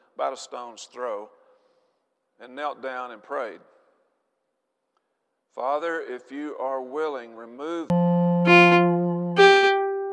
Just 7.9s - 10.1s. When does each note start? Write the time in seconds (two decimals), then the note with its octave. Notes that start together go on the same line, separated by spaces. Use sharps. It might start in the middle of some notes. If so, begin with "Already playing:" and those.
Already playing: F3
8.46 F4
9.38 G4